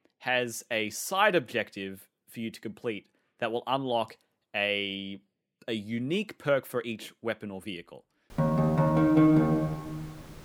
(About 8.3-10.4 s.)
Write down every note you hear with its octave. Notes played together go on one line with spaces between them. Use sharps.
D#2
D#2
D#2
D#3
D#3
D#2